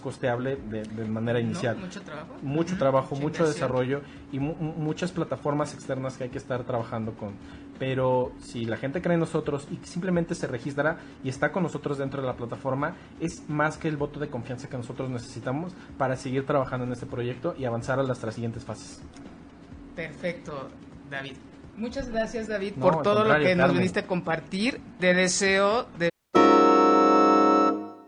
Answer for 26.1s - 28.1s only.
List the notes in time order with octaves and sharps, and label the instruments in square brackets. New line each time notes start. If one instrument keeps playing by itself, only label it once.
[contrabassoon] G#2 [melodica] F#3 E6 [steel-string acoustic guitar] C#4 F4 A#4